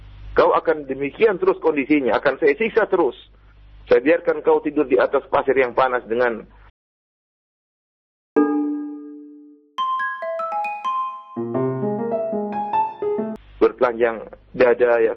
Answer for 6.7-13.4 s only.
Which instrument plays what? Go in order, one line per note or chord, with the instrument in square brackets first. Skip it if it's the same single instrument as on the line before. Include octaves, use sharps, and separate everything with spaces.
[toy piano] D4 A4
[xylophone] C6
G#6
E5
E6
G#5
D#7
C6
[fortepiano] A#2
C3
G#3
A#3
E5
G#3
G#5
A5
G#4
A3